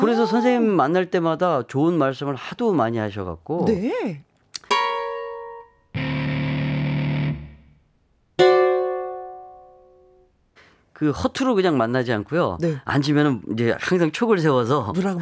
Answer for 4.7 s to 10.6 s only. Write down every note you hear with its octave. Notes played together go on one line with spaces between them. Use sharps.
A#4 C#5 B5
D2 C4
F#4 C5 D5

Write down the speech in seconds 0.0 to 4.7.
그래서 선생님 만날 때마다 좋은 말씀을 하도 많이 하셔갖고. 네.